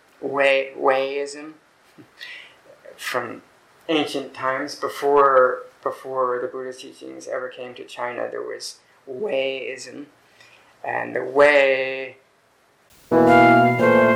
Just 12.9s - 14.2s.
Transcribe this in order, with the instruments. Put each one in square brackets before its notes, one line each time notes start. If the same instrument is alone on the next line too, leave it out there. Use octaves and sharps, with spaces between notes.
[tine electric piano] B2 A#3 [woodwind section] E3
[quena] F5
[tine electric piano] A#2 A3 [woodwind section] E3 [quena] C5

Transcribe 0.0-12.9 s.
Wei Weiism, from ancient times before before the Buddhist teachings ever came to China. There was Weiism, and the Wei.